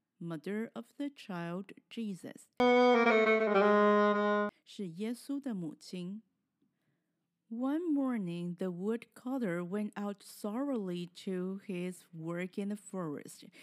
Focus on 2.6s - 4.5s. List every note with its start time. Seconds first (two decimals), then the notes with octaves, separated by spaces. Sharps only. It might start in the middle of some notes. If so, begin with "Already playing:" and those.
Already playing: B3
2.95 A#3
3.06 A#3
3.10 A3
3.25 A3
3.40 A3
3.48 G#3
3.54 G3
3.62 G#3
4.14 G#3